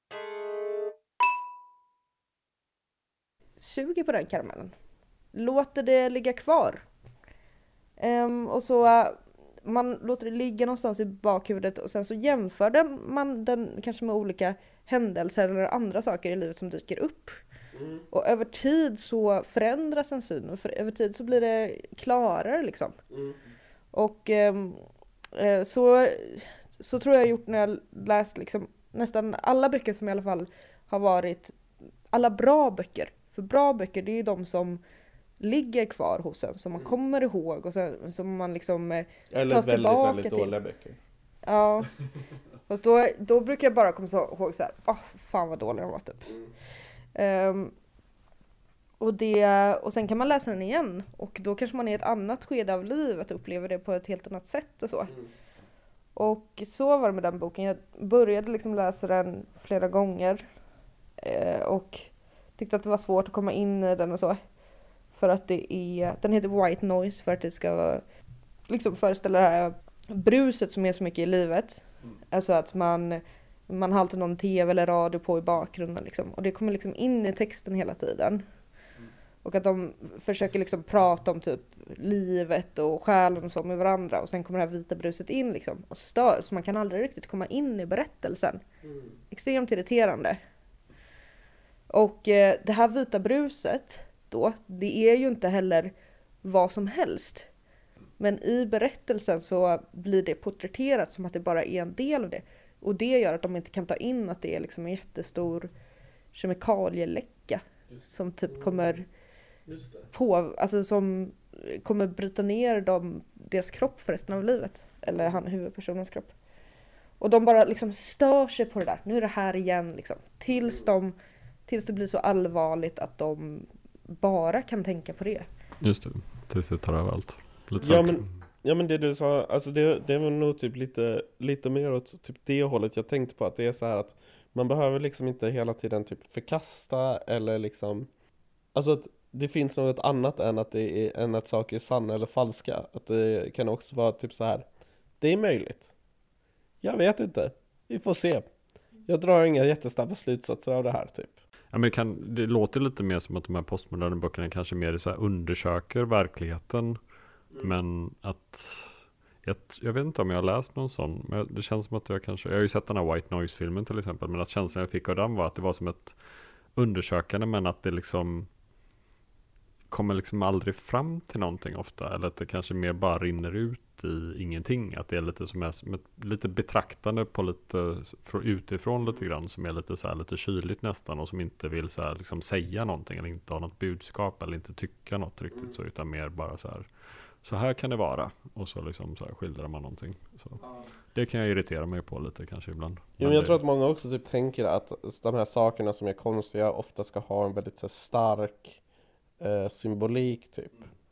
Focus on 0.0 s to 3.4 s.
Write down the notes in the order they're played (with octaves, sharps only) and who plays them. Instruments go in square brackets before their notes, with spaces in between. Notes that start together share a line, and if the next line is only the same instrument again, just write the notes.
[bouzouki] G#3 A3 G#4
[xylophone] B5 E7